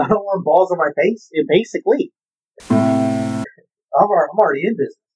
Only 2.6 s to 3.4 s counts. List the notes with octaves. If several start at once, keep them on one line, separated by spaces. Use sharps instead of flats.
A2 C3